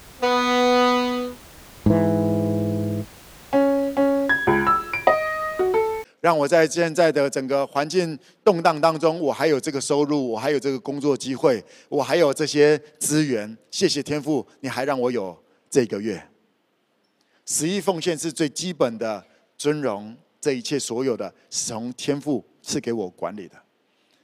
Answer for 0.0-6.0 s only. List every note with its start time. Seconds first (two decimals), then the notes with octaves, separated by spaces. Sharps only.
0.22 B3
1.86 G#2 E3
3.53 C#4
3.97 C#4
4.29 G#6
4.47 C#2
4.67 E6
4.93 D7
5.07 D#5
5.59 F#4
5.74 A4